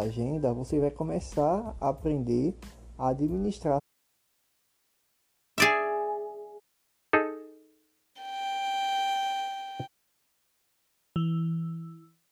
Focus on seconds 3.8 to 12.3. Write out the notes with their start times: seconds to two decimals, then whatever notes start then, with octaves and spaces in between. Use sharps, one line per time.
5.58 G#4 D5 E5
7.13 D#4 G#4 A4
8.22 G5
11.16 E3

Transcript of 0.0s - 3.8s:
agenda, você vai começar a aprender a administrar